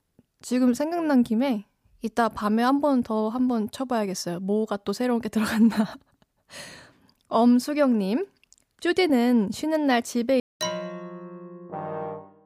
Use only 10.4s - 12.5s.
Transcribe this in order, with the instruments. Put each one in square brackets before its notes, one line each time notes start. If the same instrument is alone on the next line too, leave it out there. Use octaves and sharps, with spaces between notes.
[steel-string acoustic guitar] F3 F#3 [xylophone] D#5 B5
[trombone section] G2 D#3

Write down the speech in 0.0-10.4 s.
지금 생각난 김에 이따 밤에 한번더한번 쳐봐야겠어요. 뭐가 또 새로운 게 들어갔나. 엄수경님, 쭈디는 쉬는 날 집에